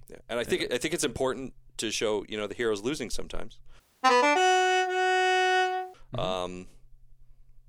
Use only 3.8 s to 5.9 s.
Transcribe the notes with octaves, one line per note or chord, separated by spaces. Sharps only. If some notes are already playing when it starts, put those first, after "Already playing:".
C4
B3
D4
F#4
F#4